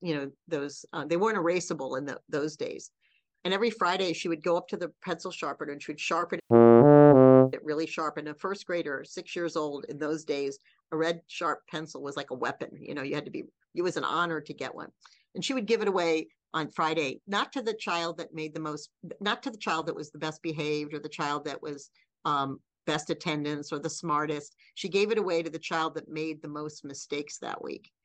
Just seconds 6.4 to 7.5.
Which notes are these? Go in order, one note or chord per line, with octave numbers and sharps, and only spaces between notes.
A#2
D3
C3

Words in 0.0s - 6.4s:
you know those uh, they weren't erasable in the, those days. And every Friday she would go up to the pencil sharpener and she would sharpen